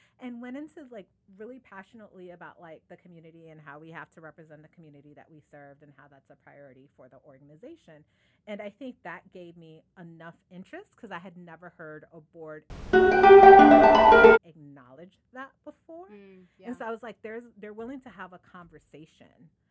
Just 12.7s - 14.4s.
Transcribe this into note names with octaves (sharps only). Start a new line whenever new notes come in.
F#4
G5
G4
G5
D4
E5
A5
B5
A#4
A4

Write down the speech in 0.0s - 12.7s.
and went into like really passionately about like the community and how we have to represent the community that we served and how that's a priority for the organization and i think that gave me enough interest because i had never heard a board